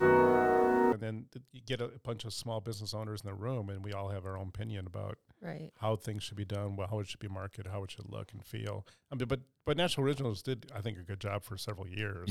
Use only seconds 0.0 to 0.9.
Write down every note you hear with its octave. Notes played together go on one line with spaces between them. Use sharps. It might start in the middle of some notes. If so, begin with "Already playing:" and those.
Already playing: F#2 D#3 B3 F#4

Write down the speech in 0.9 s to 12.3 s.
And then you get a bunch of small business owners in the room, and we all have our own opinion about right. how things should be done, well, how it should be marketed, how it should look and feel. I mean, but but Nashville Originals did, I think, a good job for several years.